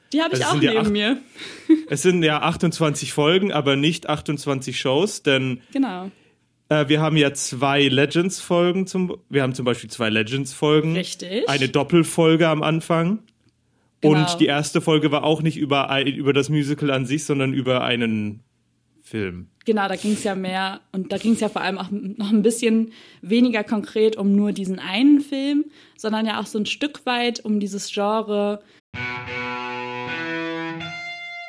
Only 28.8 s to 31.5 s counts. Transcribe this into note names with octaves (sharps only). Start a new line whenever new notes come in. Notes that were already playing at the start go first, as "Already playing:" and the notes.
B2
B2
E3
F5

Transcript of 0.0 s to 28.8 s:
Die habe ich Das auch ja neben acht- mir. Es sind ja 28 Folgen, aber nicht 28 Shows, denn Genau. Äh, wir haben ja zwei Legends-Folgen zum, wir haben zum Beispiel zwei Legends-Folgen. Richtig. Eine Doppelfolge am Anfang. Genau. Und die erste Folge war auch nicht über, über das Musical an sich, sondern über einen Film. Genau, da ging es ja mehr und da ging es ja vor allem auch noch ein bisschen weniger konkret um nur diesen einen Film, sondern ja auch so ein Stück weit um dieses Genre